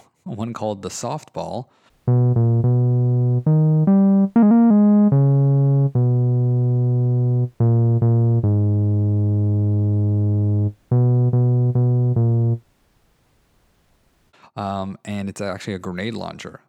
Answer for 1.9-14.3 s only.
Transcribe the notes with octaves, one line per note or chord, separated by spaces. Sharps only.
B2
A#2
B2
D#3
G3
A#3
G#3
A#3
G#3
C#3
B2
A#2
A#2
G#2
B2
B2
B2
A#2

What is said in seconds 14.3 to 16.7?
um, and it's actually a grenade launcher.